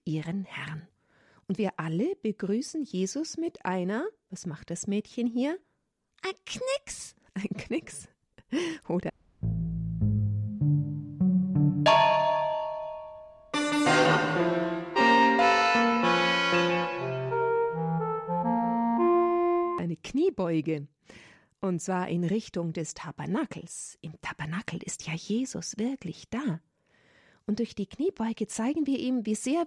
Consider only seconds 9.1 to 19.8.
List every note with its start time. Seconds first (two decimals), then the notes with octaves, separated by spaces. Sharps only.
9.43 A1
10.01 G#2
10.61 D3
11.21 F#3
11.55 D3
11.86 D#5 E5 A5 A#5 C#6
13.54 D4 D5
13.72 D4
13.86 B2 D#3 F4
14.05 D#2 A2
14.36 F3 E4
14.96 A#3 C#4 G4 C5 A#5
15.39 A4 B4 F5
15.75 A#3
16.03 F3 C#4 B4
16.52 F3 E7
16.97 C3
17.31 A#4
17.71 E3
18.00 A4
18.27 F3
18.44 A#3
18.99 F4